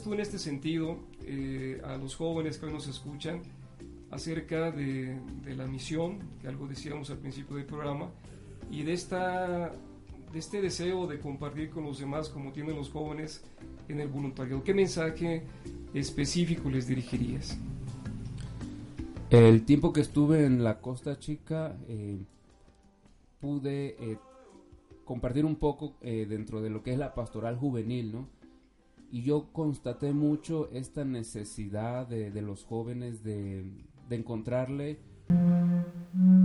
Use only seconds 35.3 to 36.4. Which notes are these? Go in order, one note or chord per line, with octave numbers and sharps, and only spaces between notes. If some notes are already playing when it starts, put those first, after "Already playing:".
Already playing: F3
F#3